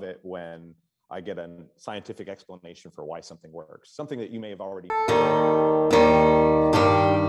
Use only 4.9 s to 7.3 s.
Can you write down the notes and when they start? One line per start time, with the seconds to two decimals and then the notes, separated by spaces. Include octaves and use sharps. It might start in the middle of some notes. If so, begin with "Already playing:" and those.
Already playing: A4
5.08 D#2 D#3 G3
5.91 D#2 D#3 G3
6.73 G2 D#3 G3 G4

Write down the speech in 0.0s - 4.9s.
it when I get a scientific explanation for why something works, something that you may have already